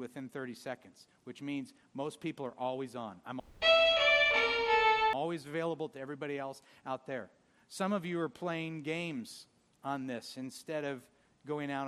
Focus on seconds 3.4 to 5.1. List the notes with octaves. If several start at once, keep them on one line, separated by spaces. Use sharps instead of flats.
E5
D5
A#4
A4